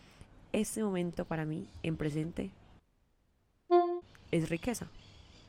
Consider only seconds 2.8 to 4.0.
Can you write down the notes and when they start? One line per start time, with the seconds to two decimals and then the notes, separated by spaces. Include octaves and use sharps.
3.71 F4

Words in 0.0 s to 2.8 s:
este momento para mí en presente